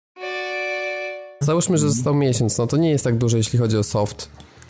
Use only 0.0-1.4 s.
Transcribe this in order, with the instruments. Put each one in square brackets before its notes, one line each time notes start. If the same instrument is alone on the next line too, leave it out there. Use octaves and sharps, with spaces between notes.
[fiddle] F#4 D5